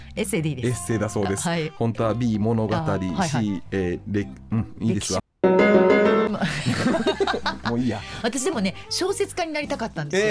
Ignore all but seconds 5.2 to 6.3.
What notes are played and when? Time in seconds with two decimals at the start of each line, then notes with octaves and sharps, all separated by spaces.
5.44 F#3
5.59 G#3
5.74 F#3
5.90 G#3
6.05 A3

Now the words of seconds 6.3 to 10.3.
も。もういいや。私でもね小説家になりたかったんですよ。